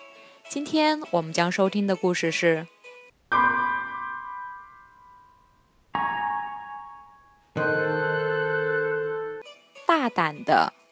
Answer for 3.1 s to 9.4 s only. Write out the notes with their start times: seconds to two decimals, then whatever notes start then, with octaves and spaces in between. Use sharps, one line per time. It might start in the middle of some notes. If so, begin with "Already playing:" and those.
3.32 B5 C6 D6 G6
5.95 G#5 A#5 C#6
7.57 D#3 A4 C5 F#6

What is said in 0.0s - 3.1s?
今天我们将收听的故事是